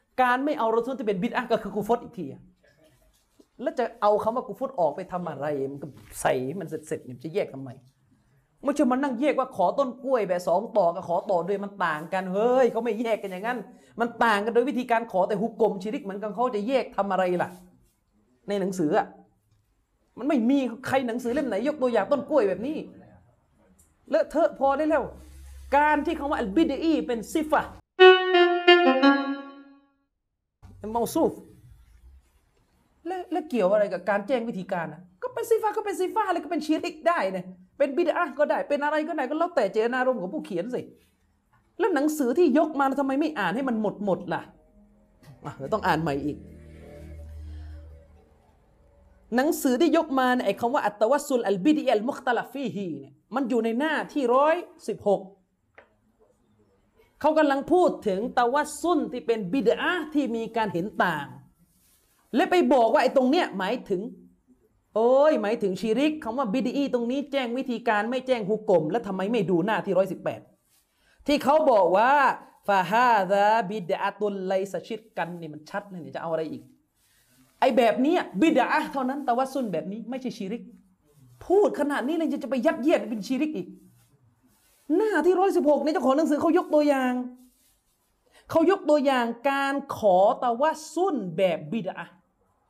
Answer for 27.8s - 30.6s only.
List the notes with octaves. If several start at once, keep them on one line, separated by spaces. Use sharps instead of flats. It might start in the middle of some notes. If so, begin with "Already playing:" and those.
F#4
F4
F4
C4
C#4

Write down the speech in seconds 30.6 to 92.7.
เป็นมาซูฟแล้วแล้วเกี่ยวอะไรกับการแจ้งวิธีการนะก็เป็นซิฟะก็เป็นซิฟะอะไรก็เป็นชีริกได้เนี่ยเป็นบิดอะห์ก็ได้เป็นอะไรก็ได้ก็แล้วแต่เจตนารมณ์ของผู้เขียนสิแล้วหนังสือที่ยกมาทำไมไม่อ่านให้มันหมดหมดล่ะเดี๋ยวต้องอ่านใหม่อีกหนังสือที่ยกมาไอ้คำว่าอัตวัสซุลอัลบิดีอัลมุคตลฟีฮีเนี่ยมันอยู่ในหน้าที่ร้อยสิบหกเขากำลังพูดถึงตะวัสซุนที่เป็นบิดอะห์ที่มีการเห็นต่างและไปบอกว่าไอ้ตรงเนี้ยหมายถึงโอ้ยหมายถึงชีริกคำว่าบิดีตรงนี้แจ้งวิธีการไม่แจ้งฮุกกลมแล้วทำไมไม่ดูหน้าที่ร้อยสิบแปดที่เขาบอกว่าฟาฮาดาบิดาตุลไลสชิดกันนี่มันชัดเลยเนี่ยจะเอาอะไรอีกไอแบบนี้บิดาเท่านั้นแตะวัสซุนแบบนี้ไม่ใช่ชีริกพูดขนาดนี้เลยจะไปยัดเยียดเป็นชีริกอีกหน้าที่ร้อยสิบหกในเจ้าของหนังสือเขายกตัวอย่างเขายกตัวอย่างการขอตะวัสุนแบบบิดา